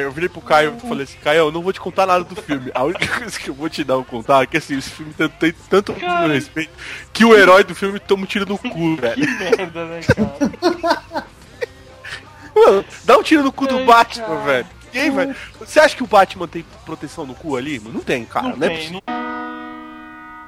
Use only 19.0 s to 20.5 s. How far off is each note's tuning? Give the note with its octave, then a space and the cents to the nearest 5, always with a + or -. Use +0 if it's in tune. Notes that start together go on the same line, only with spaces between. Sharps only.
B3 -25 D#4 +0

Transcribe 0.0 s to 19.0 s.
Eu virei pro Caio e falei assim, Caio, eu não vou te contar nada do filme. A única coisa que eu vou te dar um contar é que assim, esse filme tem, tem tanto Cara. respeito que o herói do filme toma um tiro no cu, Que velho. merda, né, cara? Mano, dá um tiro no cu do Ai, Batman, cara. velho. Ninguém vai. Você acha que o Batman tem proteção no cu ali? Não tem, cara. Não Não, é tem, possível.